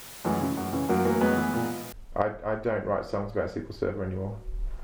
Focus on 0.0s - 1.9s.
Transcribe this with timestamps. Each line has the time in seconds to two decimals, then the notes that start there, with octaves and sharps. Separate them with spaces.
0.25 F#2 E3 G#3
0.41 C#3 E3
0.57 F#2
0.73 C#3 E3
0.89 F#2 F#3 A#3
1.05 E3 F#3 A#3
1.21 F#2 G#3 B3
1.37 E3
1.54 A#2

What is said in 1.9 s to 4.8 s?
I I don't write songs about SQL Server anymore,